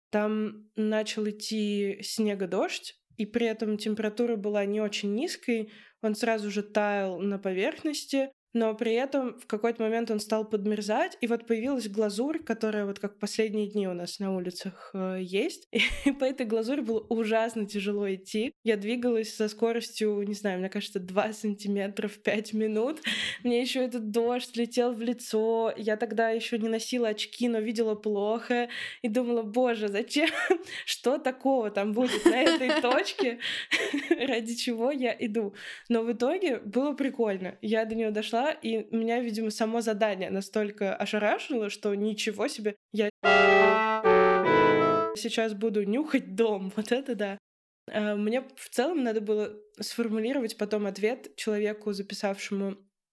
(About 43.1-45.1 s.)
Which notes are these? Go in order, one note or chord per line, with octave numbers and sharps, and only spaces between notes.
G3 G4 G#4 E5 F5
A3
F#3 G4 A4
G#2 B2 D#3 E4 A4 B4
E5